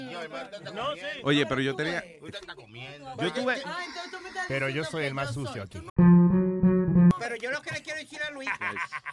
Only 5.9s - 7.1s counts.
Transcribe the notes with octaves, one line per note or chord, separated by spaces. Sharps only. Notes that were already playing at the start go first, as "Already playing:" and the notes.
F3
F#3
F#3
E3
F3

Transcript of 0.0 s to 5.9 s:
No, sí. Oye, pero yo tenía... Usted está comiendo. Yo tuve... Ah, Pero yo soy el más sucio aquí.